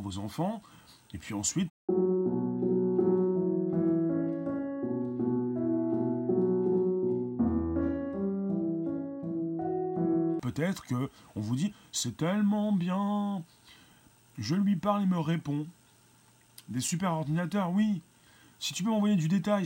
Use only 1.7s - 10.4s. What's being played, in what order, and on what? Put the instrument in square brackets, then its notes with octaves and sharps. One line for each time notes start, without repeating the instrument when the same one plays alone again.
[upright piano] F#3
B2
F#3
F#3
E3
E3
C#4
C#4
B2
B2
E4
B2
F#3
F#3
B2
E2
C#4
G3
E3
C#4
E3
F#4
E3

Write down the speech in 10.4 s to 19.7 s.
peut-être que on vous dit c'est tellement bien. Je lui parle, il me répond. Des super ordinateurs, oui. Si tu peux m'envoyer du détail,